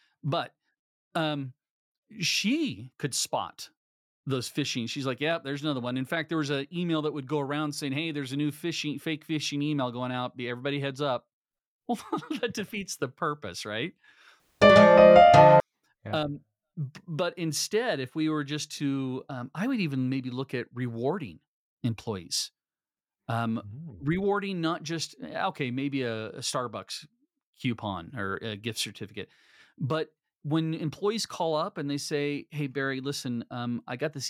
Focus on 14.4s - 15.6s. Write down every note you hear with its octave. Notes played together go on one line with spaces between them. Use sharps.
G#3 D5
F#3
F3 G#3
D#5
F5
D3 F3 D#5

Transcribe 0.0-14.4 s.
but um, she could spot those phishing. She's like, yeah, there's another one. In fact, there was an email that would go around saying, hey, there's a new phishing, fake phishing email going out. Be everybody heads up. Well, that defeats the purpose, right?